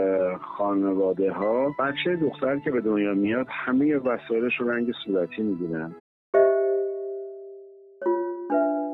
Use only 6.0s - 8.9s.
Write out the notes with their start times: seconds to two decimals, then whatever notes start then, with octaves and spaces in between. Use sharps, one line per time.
6.34 G4 C5 D#5 E5
8.02 F4 C#5
8.50 D4 B4 E5